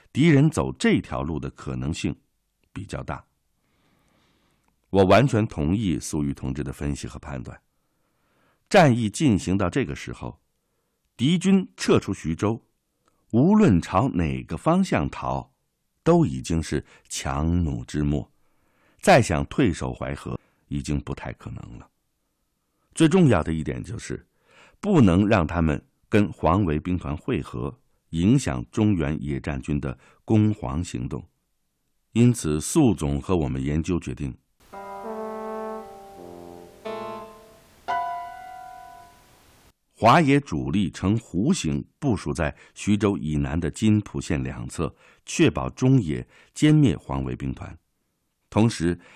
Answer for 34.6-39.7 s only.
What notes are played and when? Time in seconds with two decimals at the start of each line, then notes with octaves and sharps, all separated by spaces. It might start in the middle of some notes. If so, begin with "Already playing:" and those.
34.72 G3 D#5 F5
35.04 A3
36.17 F2
36.85 A#2 G#3 A3 G#4
37.88 F5 F#5 B5 F#6